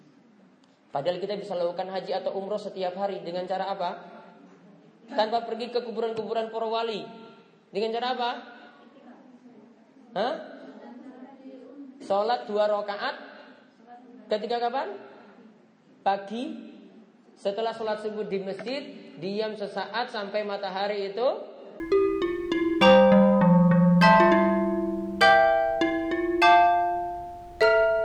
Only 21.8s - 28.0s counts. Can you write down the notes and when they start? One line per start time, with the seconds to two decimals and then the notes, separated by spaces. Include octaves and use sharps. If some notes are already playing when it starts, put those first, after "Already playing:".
Already playing: E4
21.92 G4
22.22 F4
22.52 E4
22.81 G3 C5 G5 A#5 D6 G6
23.12 G3
23.41 F3
23.71 F3
24.01 G3 E5 A5 C6 G6
24.20 F4
24.32 E4
25.21 A#4 E5 G5 D6 G6
25.81 E4
26.11 F4
26.42 F5 A5 D6 G6
27.61 A4 E5 A#5 F6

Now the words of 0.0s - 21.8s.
Padahal kita bisa lakukan haji atau umroh setiap hari dengan cara apa? Tanpa pergi ke kuburan-kuburan para wali. Dengan cara apa? Hah? Sholat dua rakaat ketika kapan? Pagi setelah sholat subuh di masjid diam sesaat sampai matahari itu